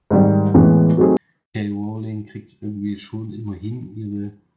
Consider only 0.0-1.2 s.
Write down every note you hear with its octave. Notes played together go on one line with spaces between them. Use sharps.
G#2 D#3 G3
A2 E3 G#3 B3
F#3 A3 C4 D#4 G#4